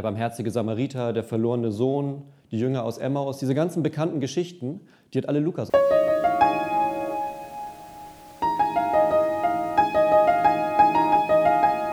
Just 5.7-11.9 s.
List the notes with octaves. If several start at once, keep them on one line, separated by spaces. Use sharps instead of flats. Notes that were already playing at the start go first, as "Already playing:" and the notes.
C#5
D#5
D#5
F5
G#5
A#5
G#5
F5
D#5
D#5
F5
G#5
D#5
D#5
F5
G#5
G#5
A#5
G#5
D#5
F5
G#5